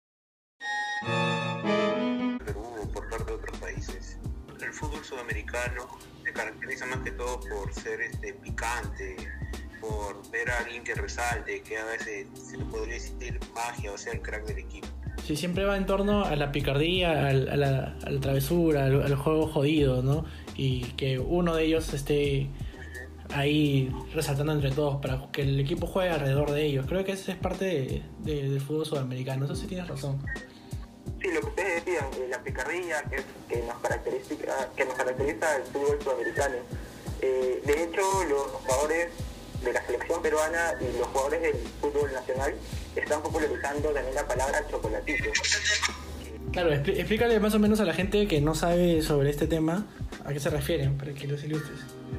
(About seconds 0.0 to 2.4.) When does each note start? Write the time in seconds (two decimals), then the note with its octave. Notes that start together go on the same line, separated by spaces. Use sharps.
0.62 G#5 A#6
1.04 A#2 E3 C#5 A5 D#6
1.63 G#3 E4 G#4 A4 D5 D#5
1.92 B3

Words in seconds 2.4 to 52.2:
de Perú o por parte de otros países. El fútbol sudamericano se caracteriza más que todo por ser este picante, por ver a alguien que resalte, que haga ese, se le podría decir magia o sea el crack del equipo. Sí, siempre va en torno a la picardía, a la, a la travesura, al, al juego jodido, ¿no? Y que uno de ellos esté ahí resaltando entre todos para que el equipo juegue alrededor de ellos. Creo que eso es parte de- de- del fútbol sudamericano, eso sí tienes razón. Sí, lo que ustedes decían, eh, la picardía que, es- que, nos caracteriza, que nos caracteriza el fútbol sudamericano. Eh, de hecho, los jugadores de la selección peruana y los jugadores del fútbol nacional están popularizando también la palabra chocolatito. Claro, explícale más o menos a la gente que no sabe sobre este tema a qué se refieren, para que los ilustres.